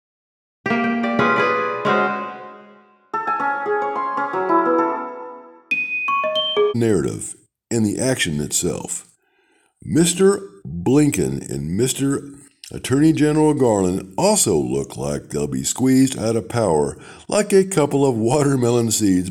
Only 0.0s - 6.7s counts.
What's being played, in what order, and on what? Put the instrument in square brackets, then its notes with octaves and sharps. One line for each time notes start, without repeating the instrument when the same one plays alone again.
[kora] A#3 G4
G5
G4 D5
C#4 F4 G#4 B4
G#4 B4 D5
G#3 C#4 F#4 C5
[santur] A4
G#5
C#4
G#4
C#5
C6
C#4
F#3
E4
B3
A4
[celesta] D#7
C#6
D#5
G7
G#4